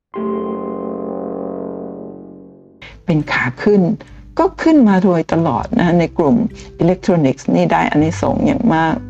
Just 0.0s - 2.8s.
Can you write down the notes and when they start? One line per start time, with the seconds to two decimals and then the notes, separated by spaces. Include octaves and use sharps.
0.14 F#1 A3 G4 C6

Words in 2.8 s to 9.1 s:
เป็นขาขึ้นก็ขึ้นมาโดยตลอดนะในกลุ่มอิเล็กทรอนิกส์นี่ได้อันนี้ส่งอย่างมาก